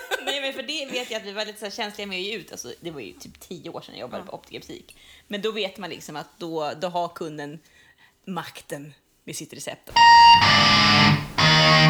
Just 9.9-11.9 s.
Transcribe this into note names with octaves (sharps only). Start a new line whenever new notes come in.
F#2 A#5
G#2 D3
D#2 D#3